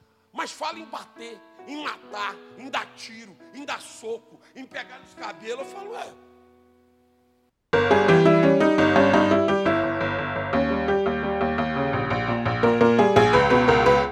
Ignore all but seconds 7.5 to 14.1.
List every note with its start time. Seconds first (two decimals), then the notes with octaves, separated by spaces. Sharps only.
7.73 G1 A#4
7.91 G3 G#4
8.08 E3 G4
8.25 G3 E4
8.43 G3 C#4
8.60 G3 D#4
8.78 G1 D#4
8.96 G2 C#4
9.13 G2 D#4
9.31 G3 E4
9.48 G3 G4
9.65 G1 E4
9.83 G1
10.01 G1
10.18 G1
10.36 G1
10.53 D#2 C#4
10.70 G3
10.88 G3 G4
11.06 D#2
11.23 G3
11.41 D#2
11.58 D#2
11.76 C#3
11.93 A#1
12.10 A#1
12.28 A#2
12.46 A#1
12.63 A#2 A#4
12.81 A#2 A#4
12.98 G3 G#4
13.16 A#1 G#4
13.33 C#2 B4
13.50 B2 B4
13.68 C#2 A#4
13.86 C#2 B4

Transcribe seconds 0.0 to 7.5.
Mas fala em bater, em matar, em dar tiro, em dar soco, em pegar nos cabelos. Eu falo, é.